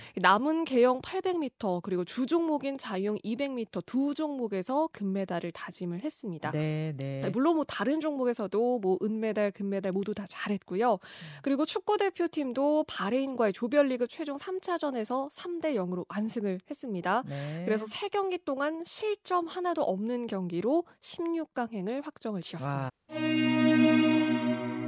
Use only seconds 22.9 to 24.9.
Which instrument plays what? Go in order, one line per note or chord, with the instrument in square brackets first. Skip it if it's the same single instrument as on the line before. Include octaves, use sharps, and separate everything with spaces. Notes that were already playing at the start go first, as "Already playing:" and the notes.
[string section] B2 D#4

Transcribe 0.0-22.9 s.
남은 개영 800m 그리고 주 종목인 자유형 200m 두 종목에서 금메달을 다짐을 했습니다. 네, 네. 물론 뭐 다른 종목에서도 뭐 은메달, 금메달 모두 다 잘했고요. 그리고 축구 대표팀도 바레인과의 조별리그 최종 3차전에서 3대 0으로 완승을 했습니다. 네. 그래서 세 경기 동안 실점 하나도 없는 경기로 16강행을 확정을 지었습니다.